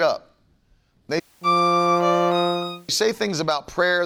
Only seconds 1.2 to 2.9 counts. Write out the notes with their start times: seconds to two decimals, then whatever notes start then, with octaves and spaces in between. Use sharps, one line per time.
1.44 F3 D6
2.03 D5
2.33 D#6